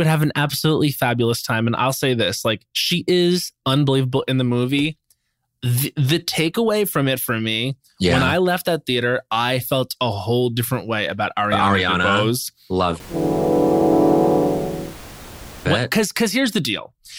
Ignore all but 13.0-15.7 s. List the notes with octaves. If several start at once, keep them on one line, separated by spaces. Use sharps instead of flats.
E2 G2 D3 E3 F#3